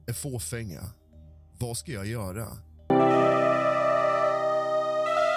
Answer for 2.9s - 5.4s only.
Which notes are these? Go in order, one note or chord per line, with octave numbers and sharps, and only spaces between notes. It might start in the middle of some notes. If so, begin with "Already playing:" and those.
Already playing: C3 E3 G3 C4 D5
E5
D#5
E5
F5